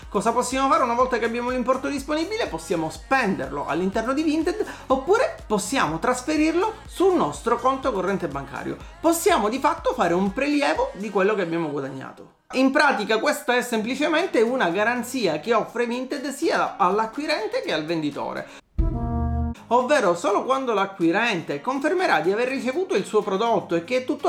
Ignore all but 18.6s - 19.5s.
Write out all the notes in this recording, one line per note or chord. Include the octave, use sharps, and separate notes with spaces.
D#2 B2 E4
A#3